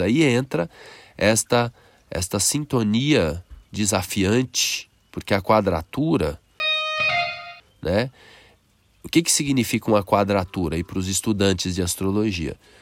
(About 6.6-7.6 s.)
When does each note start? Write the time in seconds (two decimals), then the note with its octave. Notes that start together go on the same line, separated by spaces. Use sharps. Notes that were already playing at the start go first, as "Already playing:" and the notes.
Already playing: D#5
7.00 D#5
7.09 F5